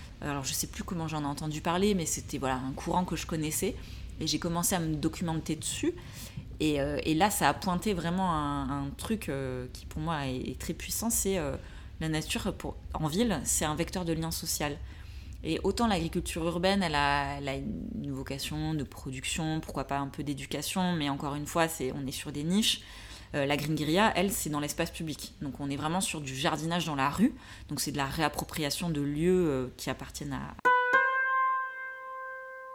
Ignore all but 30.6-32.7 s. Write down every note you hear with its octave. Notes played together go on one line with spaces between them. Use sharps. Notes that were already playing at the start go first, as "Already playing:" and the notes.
B4
C5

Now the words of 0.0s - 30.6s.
Alors je sais plus comment j'en ai entendu parler, mais c'était voilà un courant que je connaissais. Et j'ai commencé à me documenter dessus. Et, euh, là, ça a pointé vraiment un, truc euh, qui pour moi est, très puissant, c'est la nature en ville, c'est un vecteur de lien social. Et autant l'agriculture urbaine, elle a, une vocation de production, pourquoi pas un peu d'éducation, mais encore une fois, c'est, on est sur des niches. Euh, la Green Guerilla, elle, c'est dans l'espace public. Donc on est vraiment sur du jardinage dans la rue. Donc c'est de la réappropriation de lieux euh, qui appartiennent